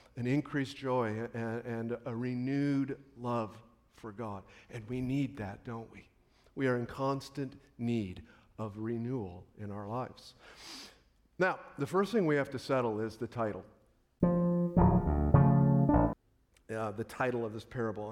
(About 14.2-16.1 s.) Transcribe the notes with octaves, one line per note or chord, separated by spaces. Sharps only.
F3
D1 F3 F#3
D2
C#3 F3 A3
A1 D4